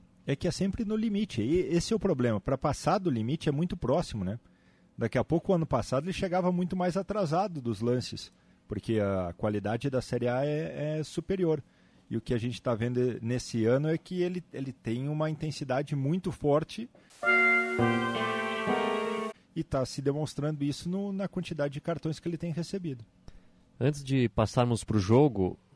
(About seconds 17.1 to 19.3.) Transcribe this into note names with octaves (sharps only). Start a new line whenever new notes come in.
A#3 F#4 D5 F5
A#2 B3 G4 C5
A3 G4
G#3 B3 G#4 A#4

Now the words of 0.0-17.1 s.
É que é sempre no limite. E esse é o problema. Para passar do limite é muito próximo, né? Daqui a pouco, o ano passado, ele chegava muito mais atrasado dos lances, porque a qualidade da Série A é, é superior. E o que a gente está vendo nesse ano é que ele, ele tem uma intensidade muito forte